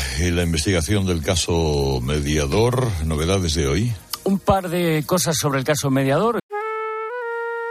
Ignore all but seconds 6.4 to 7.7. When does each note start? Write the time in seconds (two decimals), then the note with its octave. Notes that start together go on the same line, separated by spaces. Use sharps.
6.51 G#4
6.61 A4
7.10 B4
7.22 A#4